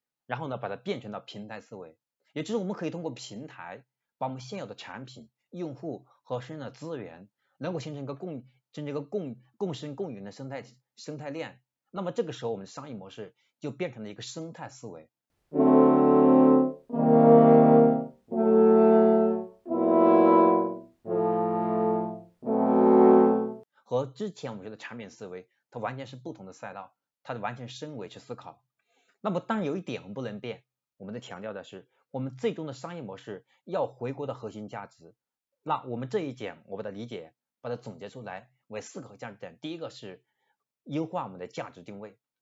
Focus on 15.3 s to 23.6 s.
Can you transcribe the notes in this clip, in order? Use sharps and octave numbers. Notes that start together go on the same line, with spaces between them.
D3 F#3 A3 C4
C3 D#3 G3 A#3
A2 F#3 A3
A#2 F#3 B3 E4
A2 F3 A3
B2 F#3 A3 C4